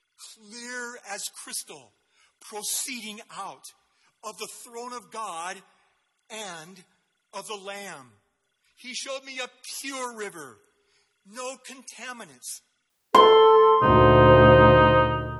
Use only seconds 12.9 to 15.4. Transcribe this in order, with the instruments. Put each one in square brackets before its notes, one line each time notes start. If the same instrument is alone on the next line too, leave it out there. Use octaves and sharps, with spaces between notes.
[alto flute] A4 [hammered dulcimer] C6
[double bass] D2 A#2 [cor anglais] D#4 [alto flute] C5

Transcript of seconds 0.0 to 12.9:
clear as crystal, proceeding out of the throne of God and of the Lamb. He showed me a pure river no contaminants,